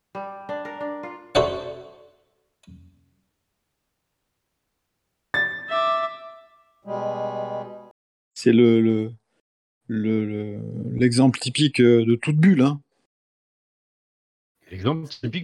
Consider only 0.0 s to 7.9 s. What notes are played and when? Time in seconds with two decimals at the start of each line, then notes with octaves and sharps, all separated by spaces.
0.15 G3
0.49 D4
0.65 A#4
0.80 D4
1.03 F4
1.35 F#4 A4 C5 D5 E5 F#5
5.34 A6
5.69 E5 D6
6.85 B2 G3 G#3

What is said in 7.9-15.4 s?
C'est le. le le- le- l'exemple typique euh, de toute bulle. Hein. Exemple typique.